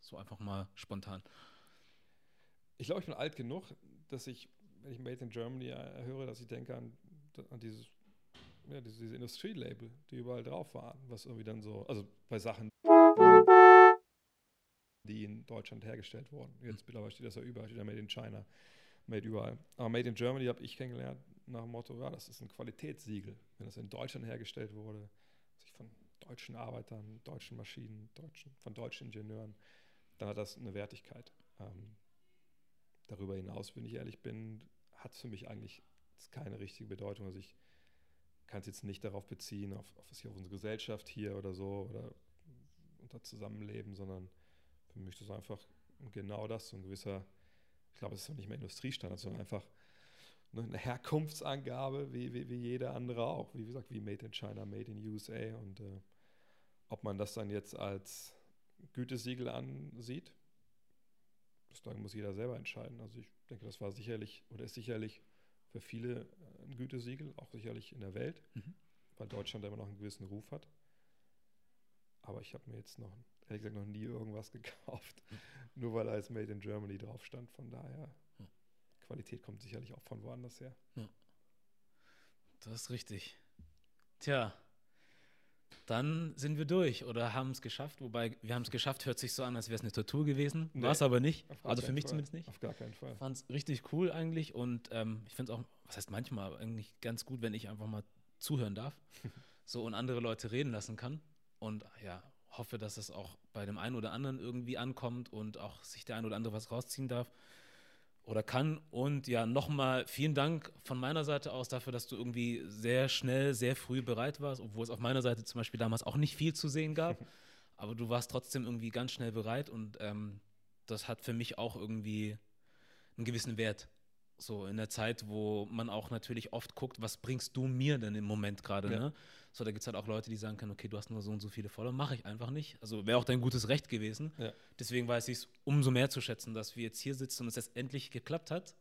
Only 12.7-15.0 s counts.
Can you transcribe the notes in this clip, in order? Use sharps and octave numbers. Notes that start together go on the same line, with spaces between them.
E4 G#4
B2 F#3 A3 F#4 A4
F#4 A4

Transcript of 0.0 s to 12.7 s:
So einfach mal spontan. Ich glaube, ich bin alt genug, dass ich, wenn ich Made in Germany höre, dass ich denke an, an dieses ja, diese, diese Industrielabel, die überall drauf waren, was irgendwie dann so, also bei Sachen,